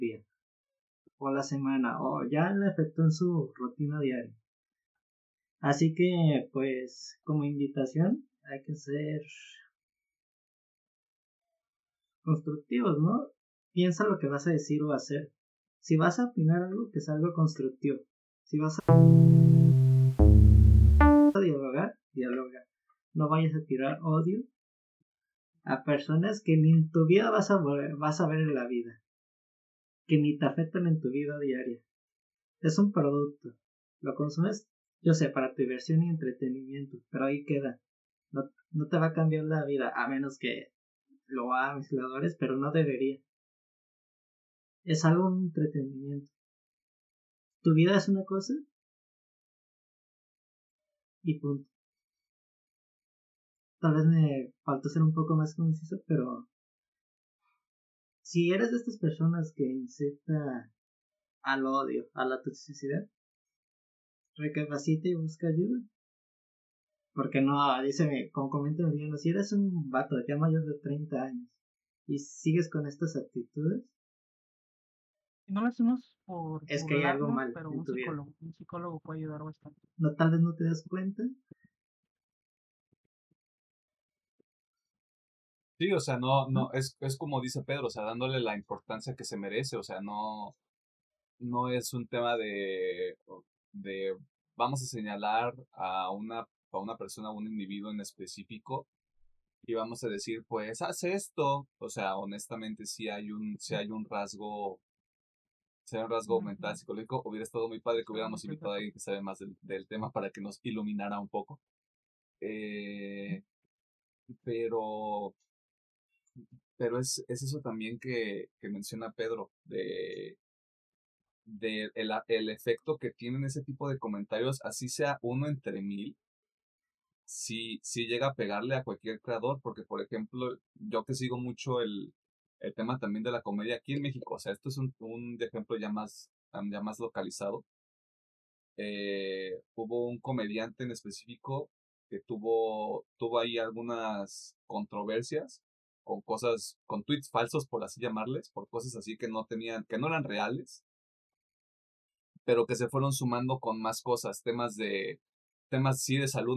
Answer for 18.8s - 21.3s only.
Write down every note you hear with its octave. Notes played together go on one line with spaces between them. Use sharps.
C3 E3
D2 G#2
D4